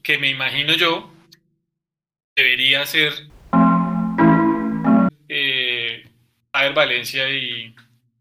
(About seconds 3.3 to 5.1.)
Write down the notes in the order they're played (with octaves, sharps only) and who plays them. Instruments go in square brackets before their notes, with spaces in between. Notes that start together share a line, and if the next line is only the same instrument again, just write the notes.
[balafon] F3 A3 C4
E3 A3 C#4 E4
F#3 A3 C4